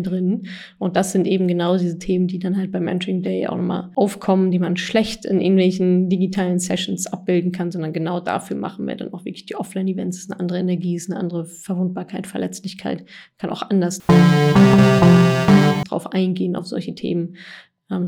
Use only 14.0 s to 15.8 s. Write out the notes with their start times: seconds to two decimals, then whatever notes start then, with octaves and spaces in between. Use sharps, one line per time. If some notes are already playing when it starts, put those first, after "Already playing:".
14.09 D3 F3
14.55 C3 G3
14.73 G3
14.78 C3
15.02 C3 F3
15.48 D3 G3